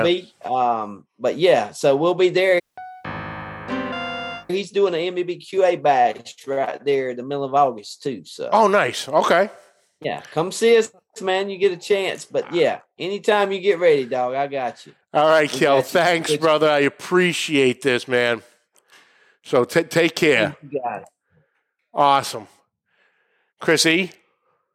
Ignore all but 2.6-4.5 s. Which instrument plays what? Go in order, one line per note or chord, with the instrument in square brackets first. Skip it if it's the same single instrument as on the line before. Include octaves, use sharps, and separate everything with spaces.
[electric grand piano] F#5
G#1 E2
[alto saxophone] G3 [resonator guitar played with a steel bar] B3 C4 C5
[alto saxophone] F5